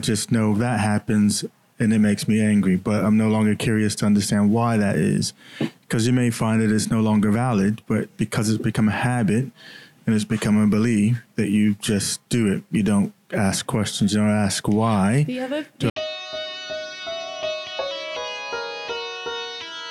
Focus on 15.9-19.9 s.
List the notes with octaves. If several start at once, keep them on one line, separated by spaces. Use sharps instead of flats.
F#4 D#5
D#5
D#5
E5
F#4 D#5
F#4
C#5
E4
G#4 B4
A#4
F#4 A#4
A#4
E4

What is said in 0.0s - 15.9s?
just know that happens and it makes me angry, but I'm no longer curious to understand why that is. Because you may find that it's no longer valid, but because it's become a habit and it's become a belief that you just do it. You don't ask questions, you don't ask why the other do